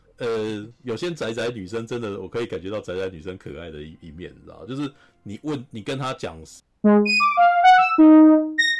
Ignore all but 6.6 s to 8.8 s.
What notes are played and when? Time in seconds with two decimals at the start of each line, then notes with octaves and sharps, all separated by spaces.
6.84 G#3
7.05 D#7
7.20 D6
7.37 F5
7.63 F#5
7.78 E6
7.98 D#4
8.58 A#6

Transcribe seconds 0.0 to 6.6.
呃，有些宅宅女生真的，我可以感觉到宅宅女生可爱的一一面，你知道，就是你问你跟她讲